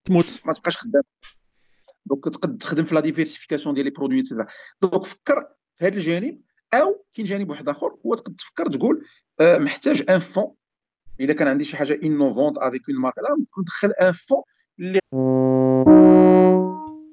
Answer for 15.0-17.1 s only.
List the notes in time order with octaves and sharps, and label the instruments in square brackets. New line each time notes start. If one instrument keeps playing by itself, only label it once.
[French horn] C3
[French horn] F#3 [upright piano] D#4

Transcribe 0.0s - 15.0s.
تموت. ما تبقاش خدام. donc تقد تخدم في la diversification ديال les produits donc فكر في هذا الجانب. أو كاين جانب واحد آخر هو تقد تفكر تقول آه، محتاج un fonds الا كان عندي شي حاجة innovante avec une marque ندخل un fonds اللي